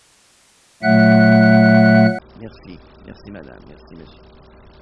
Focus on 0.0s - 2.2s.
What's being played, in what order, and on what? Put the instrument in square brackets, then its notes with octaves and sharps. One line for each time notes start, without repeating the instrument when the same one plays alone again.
[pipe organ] A#2 F#3 A3 E5 F#5 F#6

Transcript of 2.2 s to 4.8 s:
Merci. Merci, madame. Merci, monsieur.